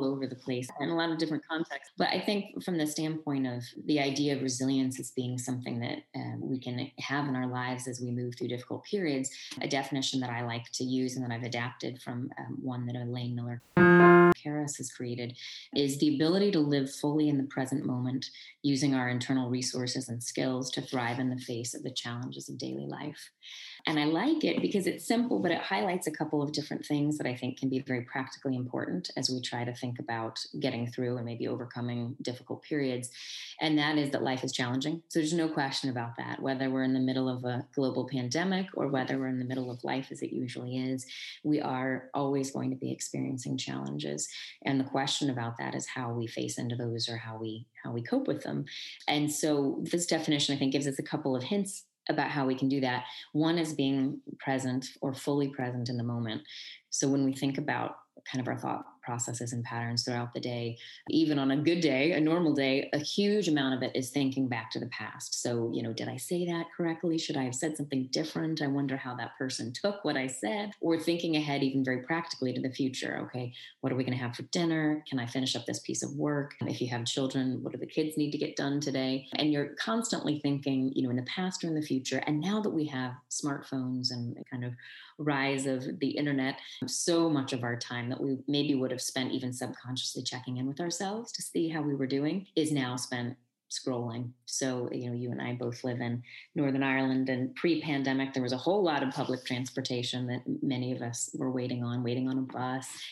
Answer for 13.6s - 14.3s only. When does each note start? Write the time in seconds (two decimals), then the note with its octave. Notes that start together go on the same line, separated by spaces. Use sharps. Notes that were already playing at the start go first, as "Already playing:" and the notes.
13.77 F3
14.00 F4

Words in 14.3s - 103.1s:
Karas has created is the ability to live fully in the present moment using our internal resources and skills to thrive in the face of the challenges of daily life. And I like it because it's simple, but it highlights a couple of different things that I think can be very practically important as we try to think about getting through and maybe overcoming difficult periods. And that is that life is challenging. So there's no question about that, whether we're in the middle of a global pandemic or whether we're in the middle of life as it usually is, we are always going to be experiencing challenges. And the question about that is how we face into those or how we how we cope with them. And so this definition I think gives us a couple of hints about how we can do that. One is being present or fully present in the moment. So when we think about kind of our thought processes and patterns throughout the day. Even on a good day, a normal day, a huge amount of it is thinking back to the past. So, you know, did I say that correctly? Should I have said something different? I wonder how that person took what I said, or thinking ahead, even very practically to the future. Okay, what are we going to have for dinner? Can I finish up this piece of work? If you have children, what do the kids need to get done today? And you're constantly thinking, you know, in the past or in the future. And now that we have smartphones and kind of rise of the internet, so much of our time that we maybe would have spent even subconsciously checking in with ourselves to see how we were doing is now spent scrolling. So, you know, you and I both live in Northern Ireland, and pre pandemic, there was a whole lot of public transportation that many of us were waiting on, waiting on a bus,